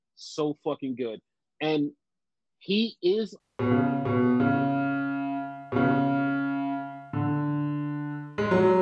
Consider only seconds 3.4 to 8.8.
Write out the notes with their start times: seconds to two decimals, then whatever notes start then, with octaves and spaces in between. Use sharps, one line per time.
3.59 B2
3.71 C#3
4.05 B2
4.40 C#3
5.72 B2
5.76 C#3
7.13 D3
8.38 G#3
8.51 F#3